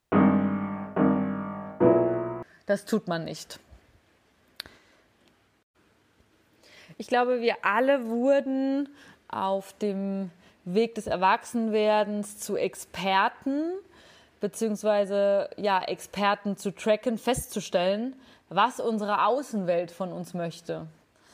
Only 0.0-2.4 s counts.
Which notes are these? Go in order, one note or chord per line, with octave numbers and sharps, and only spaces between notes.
G#1 G2 D#3 G#3
G#1 G2 D#3 G#3
B1 A#2 F#3 B3 E4